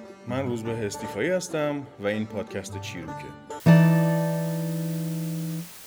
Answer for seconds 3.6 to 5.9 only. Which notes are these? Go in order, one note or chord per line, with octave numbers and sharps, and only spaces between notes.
E3 D#4 D5 A5